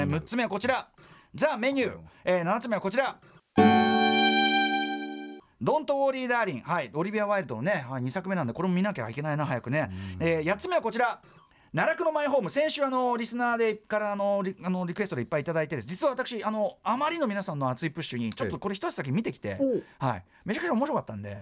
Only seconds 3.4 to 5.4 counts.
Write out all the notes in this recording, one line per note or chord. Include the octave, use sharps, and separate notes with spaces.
A3 D4 F#4 G5